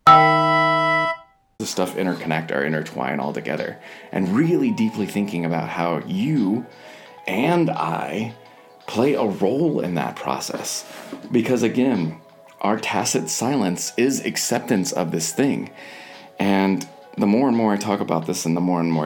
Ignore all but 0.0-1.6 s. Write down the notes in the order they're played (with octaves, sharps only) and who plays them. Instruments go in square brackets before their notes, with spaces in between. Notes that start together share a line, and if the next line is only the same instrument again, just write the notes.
[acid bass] D#3 [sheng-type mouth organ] E5 B5 [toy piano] G5 [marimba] E6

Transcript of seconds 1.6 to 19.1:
this stuff interconnect or intertwine all together, and really deeply thinking about how you and I play a role in that process. Because again, our tacit silence is acceptance of this thing. And the more and more I talk about this and the more and more